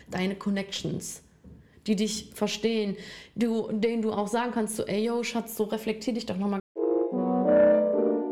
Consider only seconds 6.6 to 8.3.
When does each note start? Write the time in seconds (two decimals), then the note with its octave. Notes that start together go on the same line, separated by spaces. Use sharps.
6.77 E4 F4 G#4 A#4 C5
7.12 F#3 B3
7.45 A3 D#4 B4 D5
7.94 A3 A#3 D4 F#4 G4 A#4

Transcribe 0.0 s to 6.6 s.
deine Connections die dich verstehen, du, denen du auch sagen kannst, so, ey, yo, Schatz, so reflektier dich doch nochmal